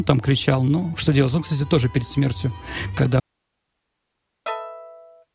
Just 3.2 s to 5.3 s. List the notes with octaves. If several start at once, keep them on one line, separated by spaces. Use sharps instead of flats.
A4 B4 D#5 E5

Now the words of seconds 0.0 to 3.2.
там кричал, ну, что делать? Он, кстати, тоже перед смертью, когда